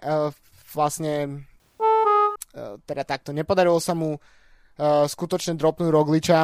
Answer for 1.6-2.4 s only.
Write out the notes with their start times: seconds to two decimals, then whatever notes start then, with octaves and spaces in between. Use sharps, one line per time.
1.81 A4
2.05 G#4